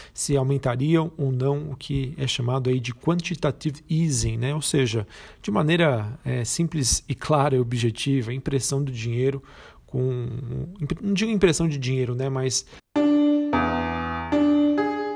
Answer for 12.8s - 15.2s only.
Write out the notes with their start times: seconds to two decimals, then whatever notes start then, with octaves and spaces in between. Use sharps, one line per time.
12.96 D4
13.53 E2
14.32 D4
14.78 G#4